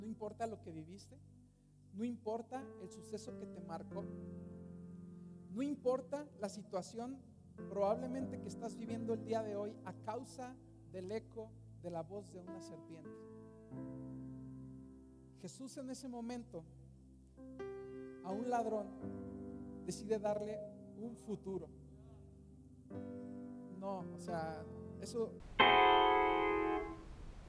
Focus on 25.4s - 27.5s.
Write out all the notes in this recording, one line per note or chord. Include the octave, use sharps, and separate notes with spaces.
E4 F#4 G#4 A4 C5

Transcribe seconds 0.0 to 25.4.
importa lo que viviste, no importa el suceso que te marcó, no importa la situación probablemente que estás viviendo el día de hoy a causa del eco de la voz de una serpiente. Jesús en ese momento a un ladrón decide darle un futuro. No, o sea, eso